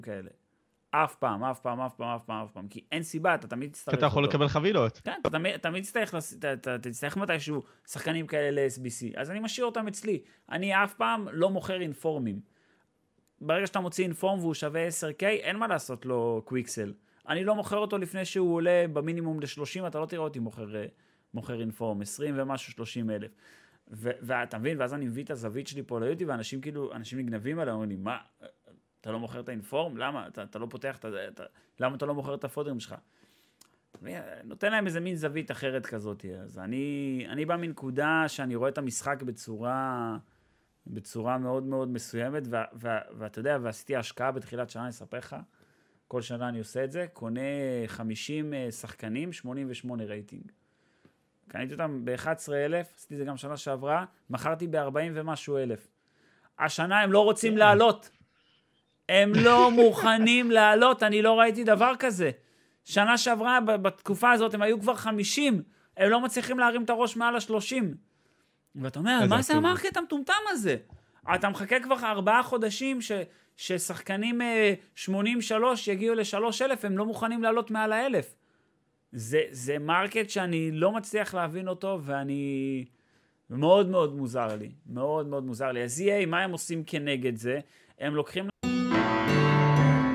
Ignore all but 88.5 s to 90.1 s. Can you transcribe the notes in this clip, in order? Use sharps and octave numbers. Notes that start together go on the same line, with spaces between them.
F#3 B3
B1 A2
D3 G3 A4 C#5
D2 C4 C#5 A6